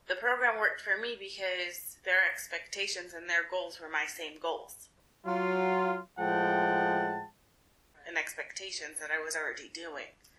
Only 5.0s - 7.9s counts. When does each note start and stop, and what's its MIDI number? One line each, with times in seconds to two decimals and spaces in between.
5.26 5.99 54
5.26 5.99 65
6.19 7.25 45
6.19 7.25 53
6.19 7.25 56
6.19 7.25 78
6.19 7.25 79
6.19 7.25 81